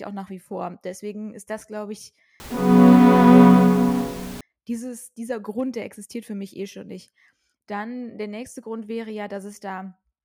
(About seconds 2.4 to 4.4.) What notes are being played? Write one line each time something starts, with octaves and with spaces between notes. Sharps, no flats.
C#3 F#3 B3